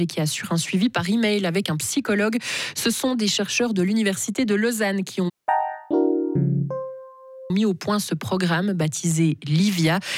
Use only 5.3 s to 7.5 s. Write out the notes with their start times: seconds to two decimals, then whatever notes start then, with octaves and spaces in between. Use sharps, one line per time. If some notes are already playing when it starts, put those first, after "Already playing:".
5.48 D#5 F#5 G5 A5 A#5
5.91 D4 E4 F#4 A#4
6.35 C#3 F3 G3
6.70 C5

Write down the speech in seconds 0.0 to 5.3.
et qui assure un suivi par email avec un psychologue. Ce sont des chercheurs de l'Université de Lausanne qui ont